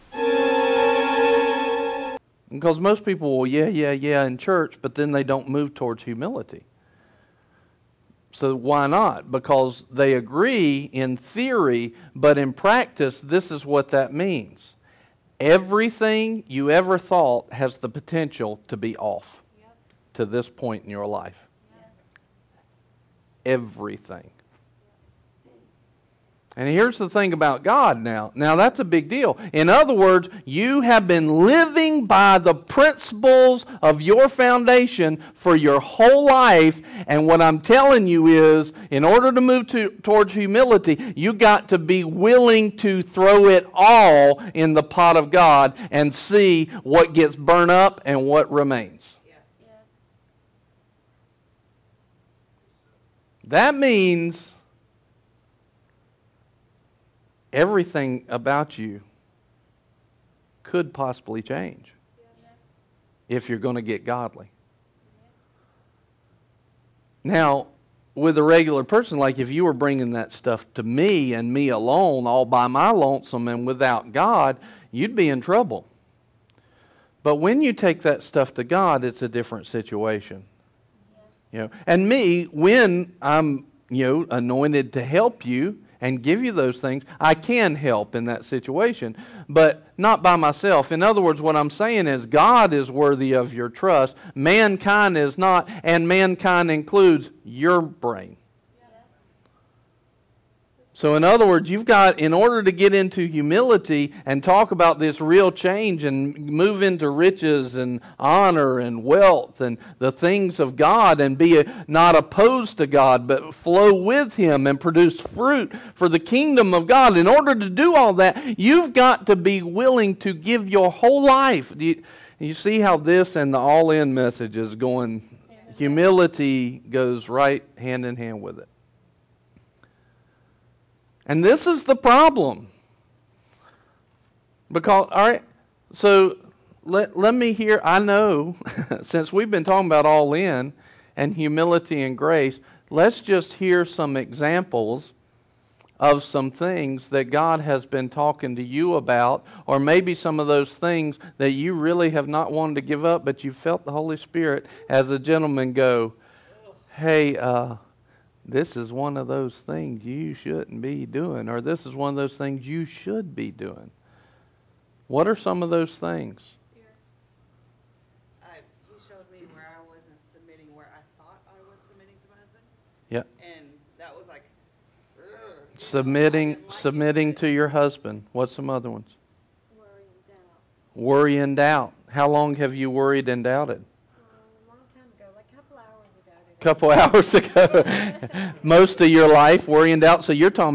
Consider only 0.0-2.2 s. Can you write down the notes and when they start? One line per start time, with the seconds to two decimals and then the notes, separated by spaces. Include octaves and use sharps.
0.17 C4 C#4 A#4 G#5 A5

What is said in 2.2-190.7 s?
Because most people will, yeah, yeah, yeah, in church, but then they don't move towards humility. So why not? Because they agree in theory, but in practice, this is what that means. Everything you ever thought has the potential to be off Yep. to this point in your life. Yep. Everything. And here's the thing about God now. Now, that's a big deal. In other words, you have been living by the principles of your foundation for your whole life. And what I'm telling you is, in order to move to, towards humility, you got to be willing to throw it all in the pot of God and see what gets burned up and what remains. That means everything about you could possibly change if you're going to get godly. Now, with a regular person, like if you were bringing that stuff to me and me alone, all by my lonesome and without God, you'd be in trouble. But when you take that stuff to God, it's a different situation. You know, and me, when I'm you know anointed to help you and give you those things, I can help in that situation, but not by myself. In other words, what I'm saying is God is worthy of your trust. Mankind is not, and mankind includes your brain. So, in other words, you've got, in order to get into humility and talk about this real change and move into riches and honor and wealth and the things of God and be a, not opposed to God, but flow with Him and produce fruit for the kingdom of God, in order to do all that, you've got to be willing to give your whole life. You, you see how this and the all in message is going, humility goes right hand in hand with it. And this is the problem. Because, all right, so let, let me hear. I know, since we've been talking about all in and humility and grace, let's just hear some examples of some things that God has been talking to you about, or maybe some of those things that you really have not wanted to give up, but you felt the Holy Spirit as a gentleman go, hey, uh, this is one of those things you shouldn't be doing, or this is one of those things you should be doing. What are some of those things? Here. I, he showed me where I wasn't submitting where I thought I was submitting to my husband. Yeah. And that was like Submitting, submitting to your husband. What's some other ones? Worry and doubt. Worry and doubt. How long have you worried and doubted? Uh, a long time ago, like a couple hours ago. today. Couple hours ago. Most of your life, worry and doubt. So you're talking